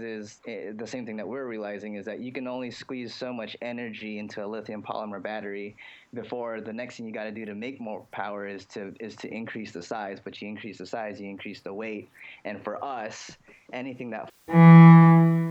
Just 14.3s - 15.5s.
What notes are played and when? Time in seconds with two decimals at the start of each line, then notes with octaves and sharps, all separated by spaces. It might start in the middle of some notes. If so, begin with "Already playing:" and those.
14.51 E3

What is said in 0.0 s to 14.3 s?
is eh, the same thing that we're realizing is that you can only squeeze so much energy into a lithium polymer battery before the next thing you got to do to make more power is to is to increase the size but you increase the size you increase the weight and for us anything that